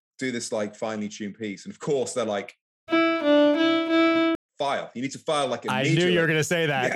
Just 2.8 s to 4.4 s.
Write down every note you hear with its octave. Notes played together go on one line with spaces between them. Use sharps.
E4
D4
E4
E4